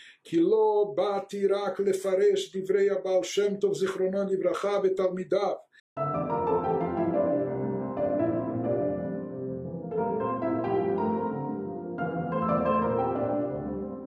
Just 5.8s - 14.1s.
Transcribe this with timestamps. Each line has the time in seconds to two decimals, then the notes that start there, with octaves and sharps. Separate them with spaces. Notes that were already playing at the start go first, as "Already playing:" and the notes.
5.97 D3 E5 E6
6.13 E2 D5 D6
6.30 F3 A#4 A#5
6.47 C4 A4 A5
6.64 E3 G4 G5
6.80 F2 F4 F5
6.97 G3 E4 E5
7.14 C4 D4 D5
7.30 C3
7.47 C2
7.64 G3
7.80 C4
7.97 F3 D4 D5
8.14 A#2
8.19 E4 E5
8.31 C4
8.47 A#2
8.64 C3 D4 D5
8.80 F2
8.98 G3
9.14 C4
9.31 C3
9.47 F2
9.65 E3
9.81 A#3
9.91 A4
9.98 G3 A#3 A#4
10.15 A#2
10.20 C4 C5
10.31 C4
10.42 E4 E5
10.48 A#2
10.64 F3 G4 G5
10.81 G2
10.98 A3 A#4 A#5
11.15 C4
11.31 D3
11.48 G2
11.65 F3
11.82 A#3
11.98 E3 F5 F6
12.16 E2
12.32 A3 C5 C6
12.42 E6
12.48 E2 D5 D6
12.65 A3 C5 C6
12.81 A#2 A#4 A#5
12.98 C4 G4 G5
13.15 A#2 D4 D5
13.31 C3
13.49 D2
13.66 G3
13.82 C4